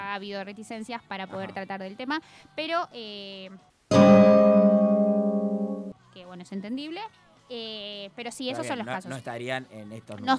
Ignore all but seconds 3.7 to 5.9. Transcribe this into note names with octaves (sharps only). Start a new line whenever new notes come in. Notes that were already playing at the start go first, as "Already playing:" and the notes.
G3 G#3 C#4 G#4 C5 D#5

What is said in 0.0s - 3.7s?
ha habido reticencias para poder Ajá. tratar del tema, pero eh,